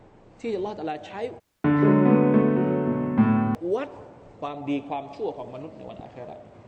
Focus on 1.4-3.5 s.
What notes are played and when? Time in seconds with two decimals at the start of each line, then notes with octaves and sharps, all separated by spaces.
1.64 D3
1.82 G#3
1.87 F#3
2.05 B3
2.10 A3
2.34 A3
2.56 F#3
2.87 B2
3.18 A2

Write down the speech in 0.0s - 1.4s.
ที่อัลลอฮฺตาลาใช้